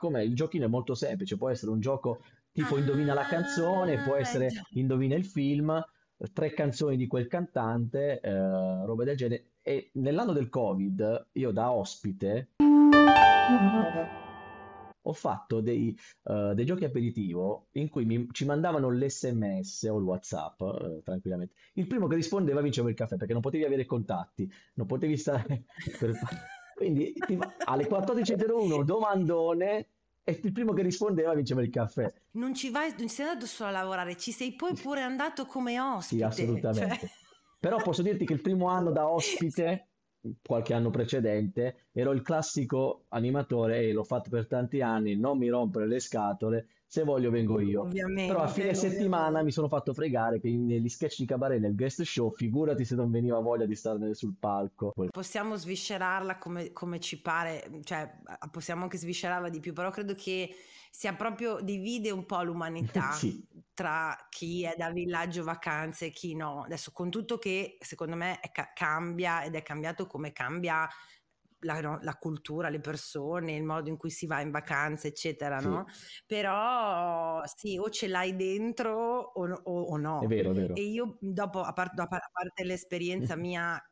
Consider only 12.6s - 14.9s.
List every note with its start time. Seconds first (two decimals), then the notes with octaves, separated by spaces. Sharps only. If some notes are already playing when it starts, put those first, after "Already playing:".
Already playing: D4
12.92 D5
13.07 G5
13.16 A5
13.22 G5
13.48 B3
13.59 G3
13.71 A3
13.82 E3
13.92 E3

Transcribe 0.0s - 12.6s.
com'è? Il giochino è molto semplice, può essere un gioco tipo indovina la canzone, può Ah, essere indovina il film, tre canzoni di quel cantante, eh, roba del genere. E nell'anno del Covid, io da ospite